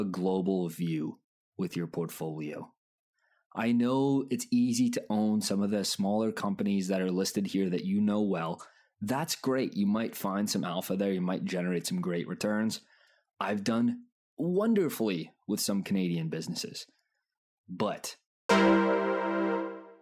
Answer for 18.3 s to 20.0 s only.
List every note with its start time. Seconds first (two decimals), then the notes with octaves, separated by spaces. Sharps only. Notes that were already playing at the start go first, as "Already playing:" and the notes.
18.49 G3 E4 A#4 C5